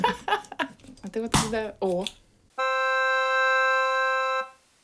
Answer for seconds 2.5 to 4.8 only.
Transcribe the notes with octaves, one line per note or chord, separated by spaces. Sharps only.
C5 G5 E6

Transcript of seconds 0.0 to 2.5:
А ты вот когда... О!